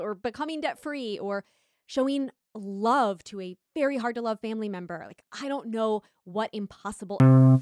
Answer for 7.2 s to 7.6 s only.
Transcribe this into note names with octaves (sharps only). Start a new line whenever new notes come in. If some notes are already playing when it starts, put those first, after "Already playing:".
Already playing: C3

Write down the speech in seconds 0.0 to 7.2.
or becoming debt free, or showing love to a very hard to love family member. Like, I don't know what impossible